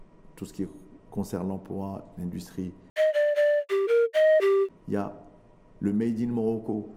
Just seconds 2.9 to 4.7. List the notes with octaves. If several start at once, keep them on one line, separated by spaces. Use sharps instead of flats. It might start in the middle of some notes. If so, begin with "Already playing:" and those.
D#5
D5
D5
G4
A#4
D#5
G4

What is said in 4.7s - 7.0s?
il y a le Made in Morocco.